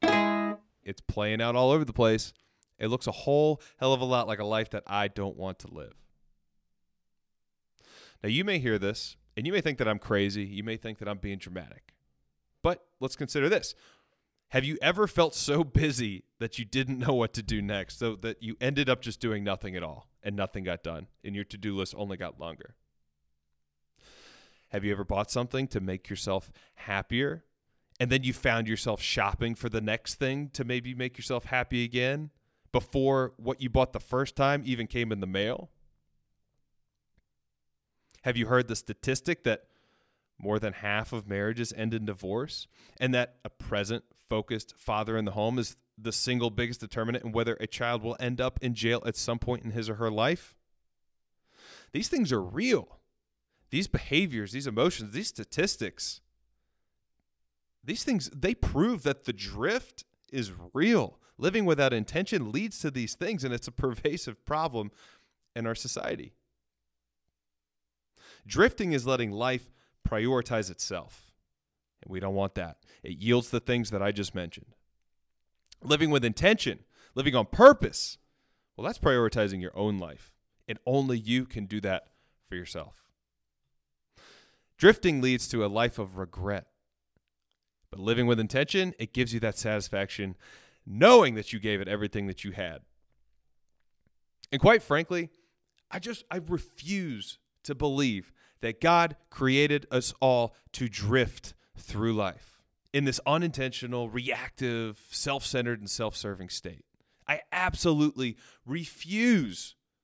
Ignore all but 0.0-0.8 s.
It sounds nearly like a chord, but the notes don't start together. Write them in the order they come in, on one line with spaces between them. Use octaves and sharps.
E4 G#4 G#3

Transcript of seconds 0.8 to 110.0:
it's playing out all over the place. It looks a whole hell of a lot like a life that I don't want to live. Now, you may hear this and you may think that I'm crazy. You may think that I'm being dramatic. But let's consider this have you ever felt so busy that you didn't know what to do next, so that you ended up just doing nothing at all and nothing got done, and your to do list only got longer? Have you ever bought something to make yourself happier, and then you found yourself shopping for the next thing to maybe make yourself happy again before what you bought the first time even came in the mail? Have you heard the statistic that more than half of marriages end in divorce, and that a present focused father in the home is the single biggest determinant in whether a child will end up in jail at some point in his or her life. These things are real. These behaviors, these emotions, these statistics, these things, they prove that the drift is real. Living without intention leads to these things, and it's a pervasive problem in our society. Drifting is letting life prioritize itself. And we don't want that. It yields the things that I just mentioned. Living with intention, living on purpose, well, that's prioritizing your own life. And only you can do that for yourself. Drifting leads to a life of regret. But living with intention, it gives you that satisfaction knowing that you gave it everything that you had. And quite frankly, I just I refuse to believe that God created us all to drift through life in this unintentional, reactive, self centered, and self serving state. I absolutely refuse